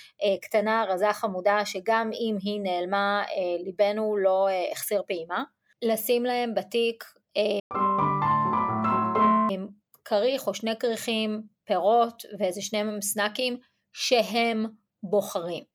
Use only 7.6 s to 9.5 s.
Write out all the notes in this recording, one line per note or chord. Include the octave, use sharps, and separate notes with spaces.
D6
G3 C6 E6
D3 B5 D6
A2 A5 C6
F#3
B5 D6
A2
C6 E6
F#3
A3 C6 E6